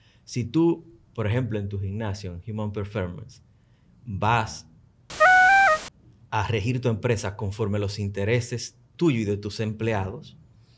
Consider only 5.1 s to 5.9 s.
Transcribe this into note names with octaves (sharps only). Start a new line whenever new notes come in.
D#5
F#5
G5
D#5